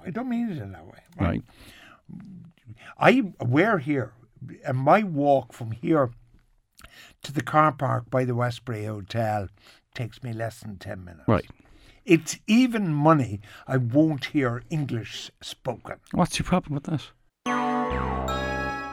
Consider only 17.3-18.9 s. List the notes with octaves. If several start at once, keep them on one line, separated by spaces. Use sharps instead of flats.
D3 B3 C#6
C2 A3
C#4 G#5 E6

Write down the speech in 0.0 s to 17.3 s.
I don't mean it in that way. Right. I we're here, and my walk from here to the car park by the Westbury Hotel takes me less than ten minutes. Right. It's even money I won't hear English spoken What's your problem with that?